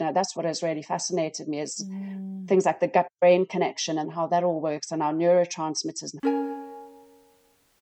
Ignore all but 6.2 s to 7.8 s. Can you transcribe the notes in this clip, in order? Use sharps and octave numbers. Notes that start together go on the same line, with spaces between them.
C#4 A#4 G#5